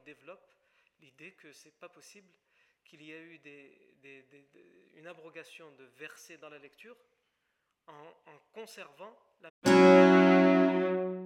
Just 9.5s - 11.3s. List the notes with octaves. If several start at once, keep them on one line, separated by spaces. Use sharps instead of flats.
F#3 C#4 E4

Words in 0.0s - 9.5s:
développe l'idée que c'est pas possible qu'il y ait eu une abrogation de versets dans la lecture en, en conservant la